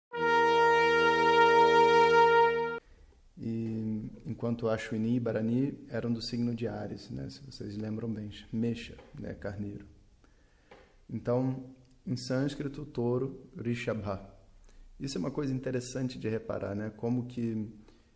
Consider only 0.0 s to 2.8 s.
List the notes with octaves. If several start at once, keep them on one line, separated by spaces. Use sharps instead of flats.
E2 A#4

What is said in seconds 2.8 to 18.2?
E enquanto Ashwini e Barani eram do signo de Ares, né? se vocês lembram bem, Mesha, né? carneiro. Então, em sânscrito, touro, Rishabha. Isso é uma coisa interessante de reparar, né? Como que